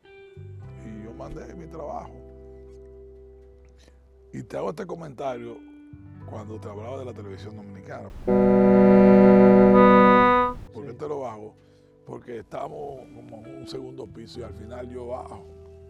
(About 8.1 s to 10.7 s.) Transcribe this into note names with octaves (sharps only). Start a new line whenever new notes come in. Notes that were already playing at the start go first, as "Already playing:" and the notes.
B2 G3
B3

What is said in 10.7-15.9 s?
¿Por qué te lo hago? Porque estamos como en un segundo piso y al final yo bajo